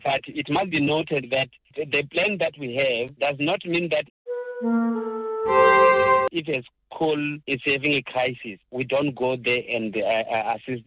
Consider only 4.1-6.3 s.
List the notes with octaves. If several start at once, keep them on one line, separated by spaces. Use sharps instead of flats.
B4
A#3
A4
G4 C5